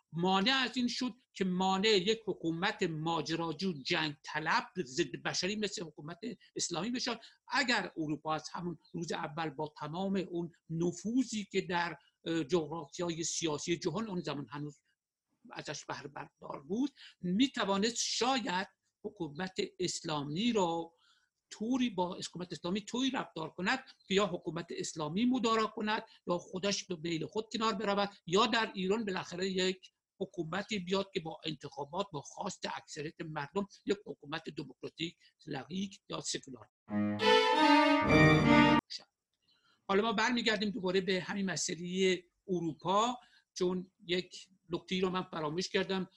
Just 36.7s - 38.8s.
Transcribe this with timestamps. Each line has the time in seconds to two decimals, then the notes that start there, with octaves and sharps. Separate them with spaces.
36.89 G#2
37.23 C4 A4 B4
37.56 D4 D#4 A5
38.04 G1 C2 G2 D#3 D6
38.44 A#3 D4 D#4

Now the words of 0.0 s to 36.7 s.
مانع از این شد که مانع یک حکومت ماجراجو جنگ طلب ضد بشری مثل حکومت اسلامی بشد اگر اروپا از همون روز اول با تمام اون نفوذی که در جغرافیای سیاسی جهان اون زمان هنوز ازش بهره بردار بود می توانست شاید حکومت اسلامی را طوری با حکومت اسلامی طوری رفتار کند که یا حکومت اسلامی مدارا کند یا خودش به بیل خود کنار برود یا در ایران بالاخره یک حکومتی بیاد که با انتخابات با خواست اکثریت مردم یک حکومت دموکراتیک لغیک یا سکولار